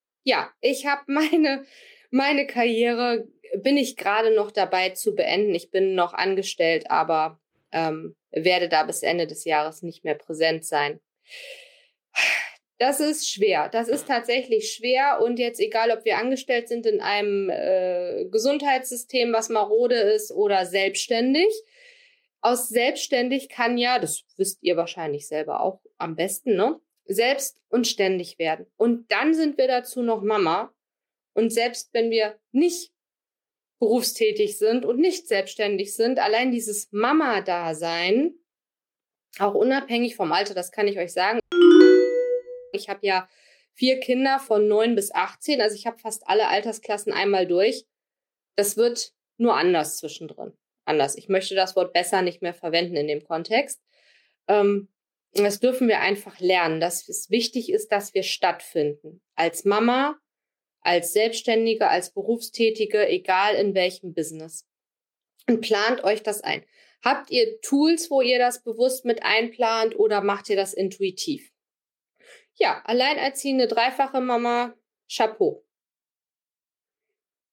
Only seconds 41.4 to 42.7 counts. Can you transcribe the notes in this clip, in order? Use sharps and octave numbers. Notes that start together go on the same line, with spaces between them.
F4
D#4
F#4
B4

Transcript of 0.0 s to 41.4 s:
Ja, ich habe meine meine Karriere bin ich gerade noch dabei zu beenden. Ich bin noch angestellt, aber ähm, werde da bis Ende des Jahres nicht mehr präsent sein. Das ist schwer. Das ist tatsächlich schwer. Und jetzt, egal ob wir angestellt sind in einem äh, Gesundheitssystem, was marode ist, oder selbstständig, aus selbstständig kann ja, das wisst ihr wahrscheinlich selber auch am besten, ne? Selbst und ständig werden. Und dann sind wir dazu noch Mama. Und selbst wenn wir nicht berufstätig sind und nicht selbstständig sind, allein dieses Mama-Dasein, auch unabhängig vom Alter, das kann ich euch sagen.